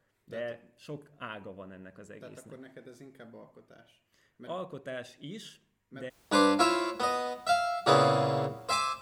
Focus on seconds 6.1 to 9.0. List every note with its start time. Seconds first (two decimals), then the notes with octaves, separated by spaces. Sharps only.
6.32 G2 B4 C5 C6 D6
6.59 E4 F4 C5 C#5 E5
7.00 B3 D#5
7.47 E5 F5
7.86 A#2 C#3 E3 B3 C4 G#4
8.69 C5 E5 G#5 D6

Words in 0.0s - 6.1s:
De Tehát, sok ága van ennek az egésznek. Tehát akkor neked ez inkább alkotás. Mert, alkotás is, Mert de...